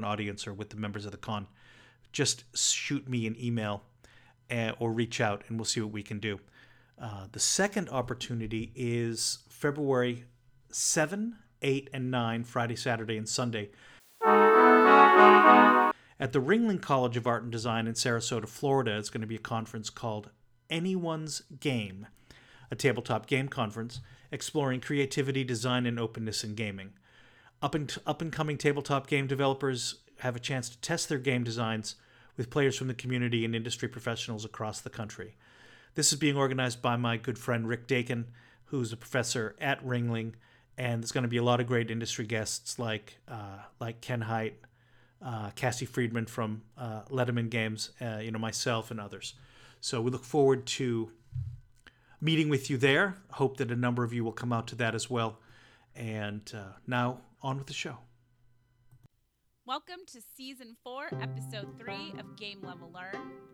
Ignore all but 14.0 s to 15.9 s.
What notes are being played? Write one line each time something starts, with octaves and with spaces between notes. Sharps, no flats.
G#3 D#4 F#4 A4
B3 E4
G#3 C#4 F#4
G#3 D#4 F#4
G#3 B3 D#4 F#4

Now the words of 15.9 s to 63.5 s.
at the Ringling College of Art and Design in Sarasota, Florida, it's going to be a conference called Anyone's Game, a tabletop game conference exploring creativity, design, and openness in gaming. Up and, up and coming tabletop game developers have a chance to test their game designs with players from the community and industry professionals across the country. This is being organized by my good friend Rick Dakan, who's a professor at Ringling, and there's going to be a lot of great industry guests like uh, like Ken Hite, uh, Cassie Friedman from uh, Letterman Games, uh, you know, myself and others. So we look forward to meeting with you there. Hope that a number of you will come out to that as well. And uh, now on with the show. Welcome to season four, episode three of Game Level Learn.